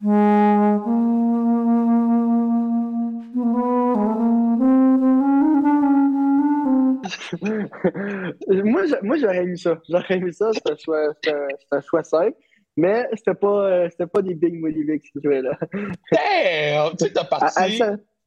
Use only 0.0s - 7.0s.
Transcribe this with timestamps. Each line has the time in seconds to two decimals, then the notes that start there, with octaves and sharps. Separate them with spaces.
0.02 G#3
0.85 A#3
3.33 B3
3.43 A#3
3.53 B3
3.95 G#3
4.06 A3
4.17 A#3
4.58 C4
4.99 C4
5.20 C#4
5.41 D#4
5.54 C#4
5.62 D4
5.82 C#4
6.11 C#4
6.38 D4
6.65 C4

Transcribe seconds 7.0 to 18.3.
moi, moi j'aurais aimé ça. J'aurais aimé ça. C'était un choix, un choix simple. Mais c'était pas, euh, c'était pas des Big Booty Mix qui jouaient là. Damn! Tu t'as parti. À,